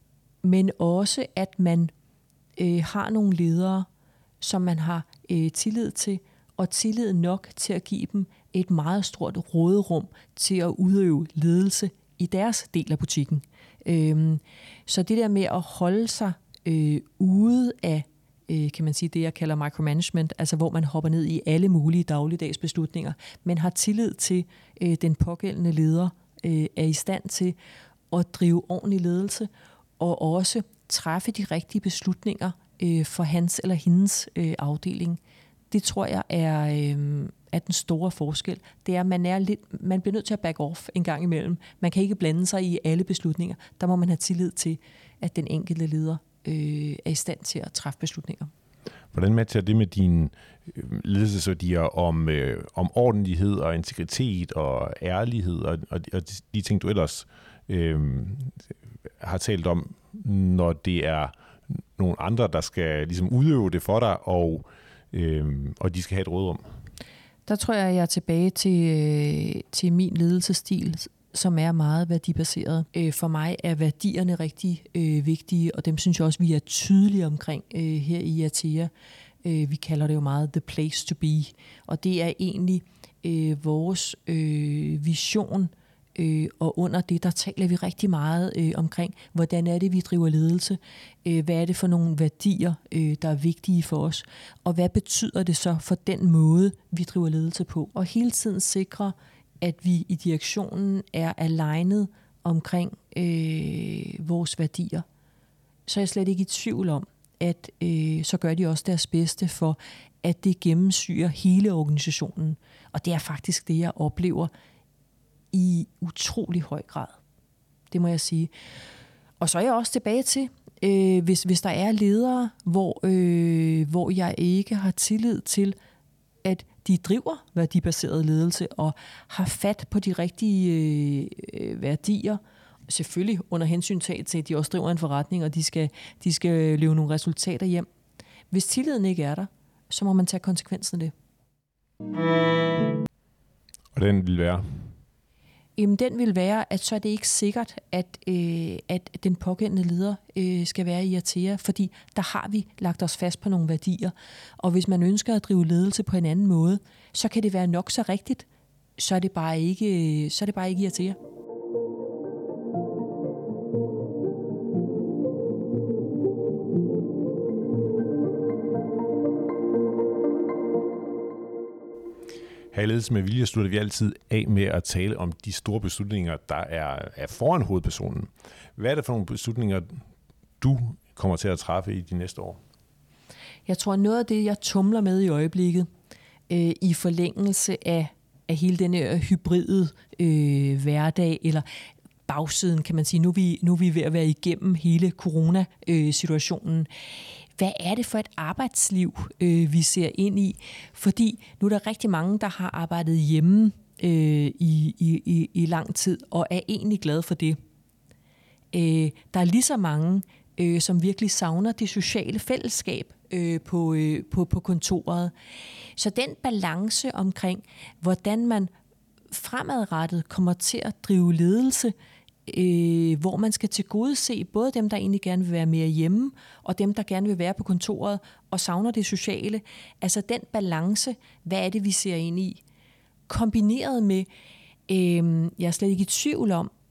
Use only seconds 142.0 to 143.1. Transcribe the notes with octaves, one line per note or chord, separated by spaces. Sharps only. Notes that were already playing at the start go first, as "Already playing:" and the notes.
Already playing: A#2 G3 A#3 D#4
E3 E4
D3 F#3 A3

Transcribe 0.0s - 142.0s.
men også, at man øh, har nogle ledere, som man har øh, tillid til, og tillid nok til at give dem et meget stort råderum til at udøve ledelse i deres del af butikken. Øhm, så det der med at holde sig øh, ude af øh, kan man sige, det jeg kalder micromanagement, altså hvor man hopper ned i alle mulige dagligdags beslutninger, men har tillid til, øh, den pågældende leder øh, er i stand til at drive ordentlig ledelse, og også træffe de rigtige beslutninger øh, for hans eller hendes øh, afdeling. Det tror jeg er, øh, er den store forskel. Det er, at man, er lidt, man bliver nødt til at back off en gang imellem. Man kan ikke blande sig i alle beslutninger. Der må man have tillid til, at den enkelte leder øh, er i stand til at træffe beslutninger. Hvordan matcher det med dine øh, ledelsesværdier om, øh, om ordentlighed og integritet og ærlighed og, og, og de ting, du ellers øh, har talt om, når det er nogle andre, der skal ligesom udøve det for dig, og, øh, og de skal have et rådrum? Der tror jeg, jeg er tilbage til, øh, til min ledelsesstil, som er meget værdibaseret. Øh, for mig er værdierne rigtig øh, vigtige, og dem synes jeg også, vi er tydelige omkring øh, her i Atea. Øh, vi kalder det jo meget the place to be, og det er egentlig øh, vores øh, vision, øh, og under det, der taler vi rigtig meget øh, omkring, hvordan er det, vi driver ledelse, øh, hvad er det for nogle værdier, øh, der er vigtige for os, og hvad betyder det så for den måde, vi driver ledelse på, og hele tiden sikre, at vi i direktionen er alignet omkring øh, vores værdier, så er jeg slet ikke i tvivl om, at øh, så gør de også deres bedste for, at det gennemsyrer hele organisationen. Og det er faktisk det, jeg oplever i utrolig høj grad. Det må jeg sige. Og så er jeg også tilbage til, øh, hvis, hvis der er ledere, hvor, øh, hvor jeg ikke har tillid til, at de driver værdibaseret ledelse og har fat på de rigtige øh, værdier, selvfølgelig under hensyn til, at de også driver en forretning, og de skal, de skal leve nogle resultater hjem. Hvis tilliden ikke er der, så må man tage konsekvensen af det.